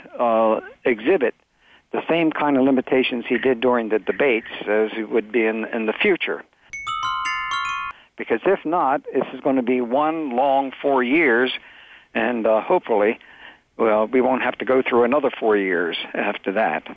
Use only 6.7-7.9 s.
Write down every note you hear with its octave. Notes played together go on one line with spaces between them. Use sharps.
C#7
D#6 E6 F#7
C6 F6 F#7
A6 C7 C#7 F7
C#6 F6
C#6 D#7